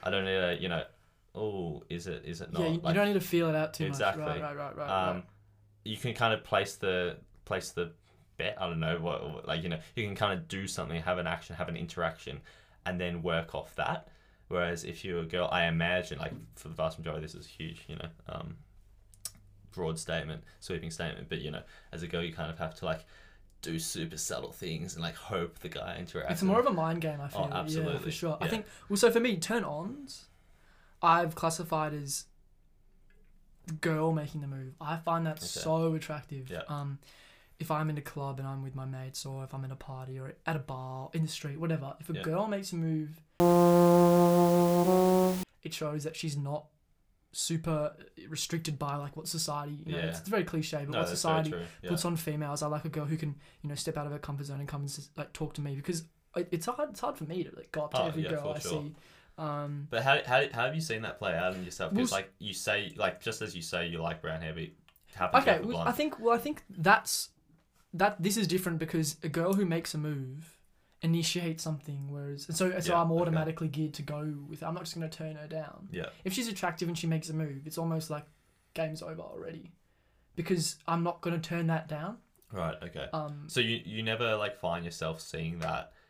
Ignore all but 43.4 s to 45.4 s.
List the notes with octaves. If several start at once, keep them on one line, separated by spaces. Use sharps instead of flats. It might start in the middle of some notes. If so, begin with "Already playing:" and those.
Already playing: F3
F#3